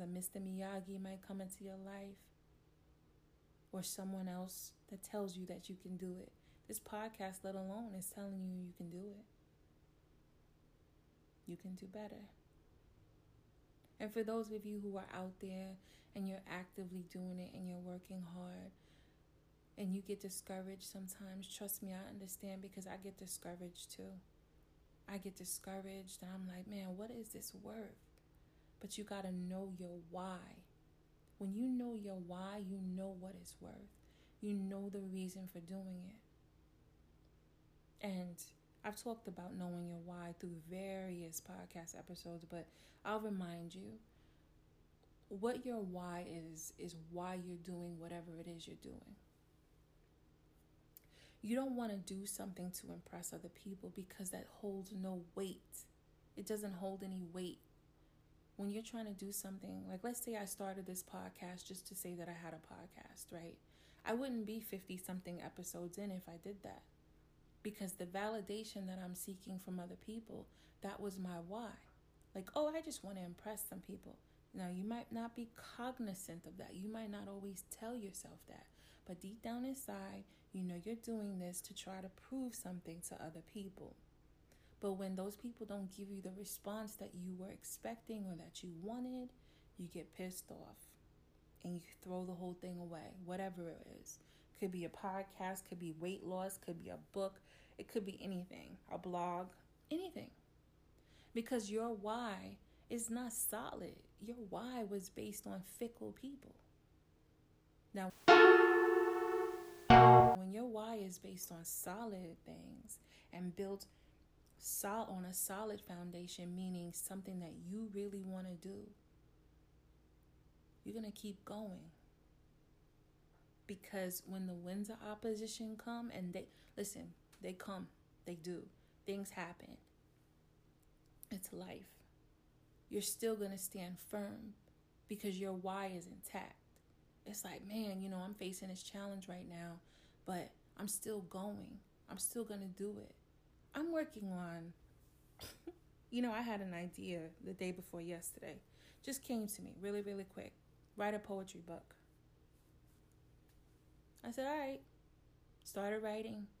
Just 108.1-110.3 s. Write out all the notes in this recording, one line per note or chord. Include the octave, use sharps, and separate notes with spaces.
F4 F#4 G#4 A4
B2 A#3 F#5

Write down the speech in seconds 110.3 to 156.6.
when your why is based on solid things and built sol- on a solid foundation, meaning something that you really want to do, you're going to keep going because when the winds of opposition come and they listen they come they do things happen. It's life. You're still going to stand firm because your why is intact. It's like man you know i'm facing this challenge right now but i'm still going. I'm still going to do it. I'm working on you know i had an idea the day before yesterday. Just came to me really really quick. Write a poetry book I said, all right. Started writing.